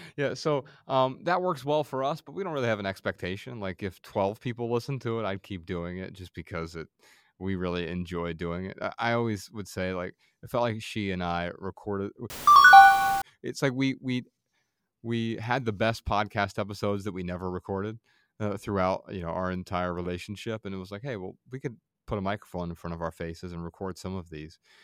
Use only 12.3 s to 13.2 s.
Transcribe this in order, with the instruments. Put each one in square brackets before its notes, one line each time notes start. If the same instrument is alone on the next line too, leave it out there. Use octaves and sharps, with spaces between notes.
[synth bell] D6
C#6
F#6
G5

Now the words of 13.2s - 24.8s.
It's like we we we had the best podcast episodes that we never recorded uh, throughout you know our entire relationship and it was like hey well we could put a microphone in front of our faces and record some of these